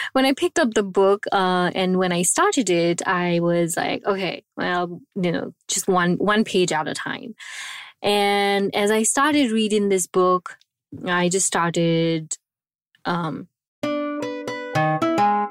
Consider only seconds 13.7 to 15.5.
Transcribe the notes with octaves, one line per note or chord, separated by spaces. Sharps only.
D4
B4
B4
D#3
E4
G#3